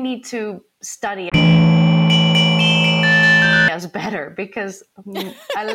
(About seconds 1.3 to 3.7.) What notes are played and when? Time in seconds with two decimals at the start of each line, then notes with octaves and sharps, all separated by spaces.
1.34 E3 A3 D4 D7 F#7
2.10 D7 F#7
2.35 D7 F#7
2.59 E7 G7
2.84 D7 F#7
3.03 A6
3.23 A6
3.42 G6
3.53 F#6